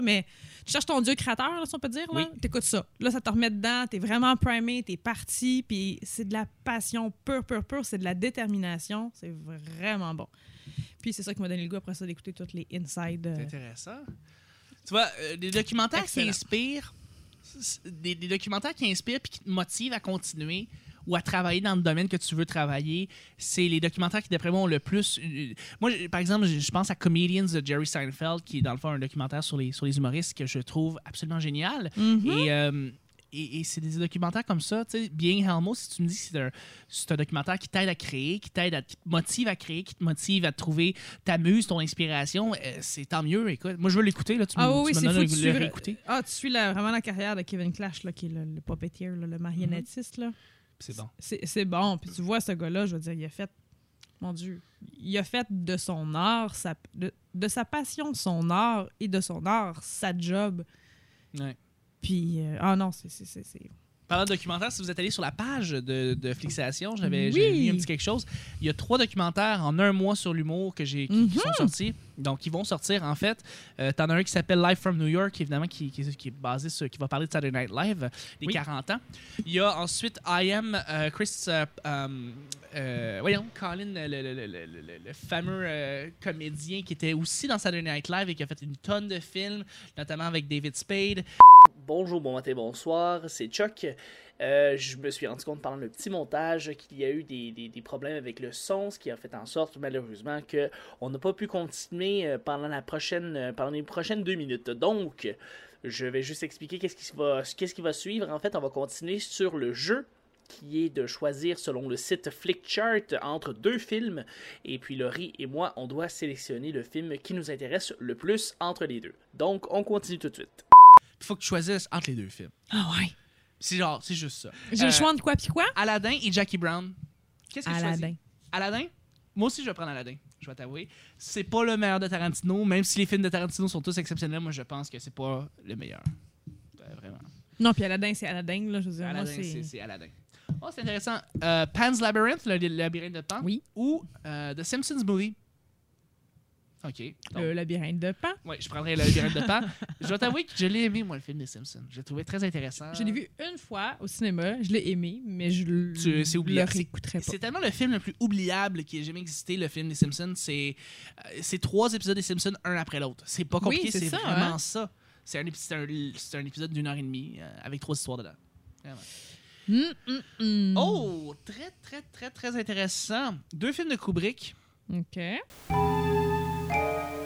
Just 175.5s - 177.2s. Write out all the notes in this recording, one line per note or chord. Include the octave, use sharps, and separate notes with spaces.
E2 C3 G#4 G5 A5 B5
D3 D#5 F5 G#5 D7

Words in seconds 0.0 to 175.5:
mais tu cherches ton Dieu créateur, là, si on peut dire, là. Oui. T'écoutes ça. Là, ça te remet dedans, t'es vraiment primé, t'es parti, puis c'est de la passion pure, pure, pure, c'est de la détermination. C'est vraiment bon. Puis c'est ça qui m'a donné le goût après ça d'écouter toutes les inside. euh, C'est intéressant. Tu vois, euh, des documentaires Excellent. qui inspirent, des, des documentaires qui inspirent puis qui te motivent à continuer ou à travailler dans le domaine que tu veux travailler, c'est les documentaires qui, d'après moi, ont le plus. euh, Moi, par exemple, je pense à Comedians de Jerry Seinfeld, qui est dans le fond un documentaire sur les, sur les humoristes que je trouve absolument génial. Mhm. Et, euh, et, et c'est des documentaires comme ça. Tu sais, Being Helmo, si tu me dis que c'est un, documentaire qui t'aide à créer, qui t'aide à, qui te motive à créer, qui te motive à trouver ta muse, ton inspiration, euh, c'est tant mieux. Écoute, moi, je veux l'écouter. Là, tu Ah me, oui, c'est fou. le, Tu le réécouter. Ah, tu suis la- vraiment la carrière de Kevin Clash, là, qui est le, le puppeteer, là, le marionnettiste. Là. C'est bon. C'est bon. Puis tu vois, ce gars-là, je veux dire, il a fait. Mon Dieu. Il a fait de son art, sa, de, de sa passion, son art, et de son art, sa job. Ouais. Puis, euh, ah non, c'est. Parlant de documentaires, si vous êtes allé sur la page de, de Flixation, j'avais Oui. mis un petit quelque chose. Il y a trois documentaires en un mois sur l'humour que j'ai qui, qui Mhm. sont sortis. Donc, ils vont sortir en fait. Euh, T'en as un qui s'appelle Live from New York, évidemment, qui, qui, qui est basé sur, qui va parler de Saturday Night Live, des Oui. 40 ans. Il y a ensuite I Am euh, Chris, euh, euh, euh, voyons, Colin, le, le- le- le- le- le- le fameux euh, comédien qui était aussi dans Saturday Night Live et qui a fait une tonne de films, notamment avec David Spade. Bonjour, bon matin, bonsoir, c'est Chuck. Euh, je me suis rendu compte pendant le petit montage qu'il y a eu des, des- des problèmes avec le son, ce qui a fait en sorte malheureusement que on n'a pas pu continuer euh, pendant la prochaine, euh, pendant les prochaines deux minutes. Donc, je vais juste expliquer qu'est-ce qui va, qu'est-ce qui va suivre. En fait, on va continuer sur le jeu qui est de choisir selon le site Flickchart entre deux films. Et puis Laurie et moi, on doit sélectionner le film qui nous intéresse le plus entre les deux. Donc, on continue tout de suite. Il faut que tu choisisses entre les deux films. Ah ouais. C'est genre, c'est juste ça. J'ai Euh, le choix de quoi puis quoi? Aladdin et Jackie Brown. Qu'est-ce que choisis? Aladdin. Aladdin? Moi aussi, je vais prendre Aladdin. Je vais t'avouer. C'est pas le meilleur de Tarantino, même si les films de Tarantino sont tous exceptionnels. Moi, je pense que c'est pas le meilleur. Euh, vraiment. Non, puis Aladdin, c'est Aladdin, là. Je veux dire, Aladdin, c'est Aladdin. Oh, c'est intéressant. Euh, Pan's Labyrinth, le, labyrinthe de Pan. Oui. Ou euh, The Simpsons Movie. OK. Donc, Le labyrinthe de Pan. ouais, je prendrais le labyrinthe de Pan. je dois t'avouer que je l'ai aimé, moi, le film des Simpsons. Je l'ai trouvé très intéressant. Je l'ai vu une fois au cinéma, je l'ai aimé, mais je le réécouterai pas. C'est tellement le film le plus oubliable qui ait jamais existé, le film des Simpsons. C'est euh, trois épisodes des Simpsons, un après l'autre. C'est pas compliqué, Oui, c'est vraiment hein? ça. C'est un, un, un épisode d'une heure et demie euh, avec trois histoires dedans. Vraiment. Hum, hum, hum. Oh, très, très, très, très intéressant. Deux films de Kubrick. OK.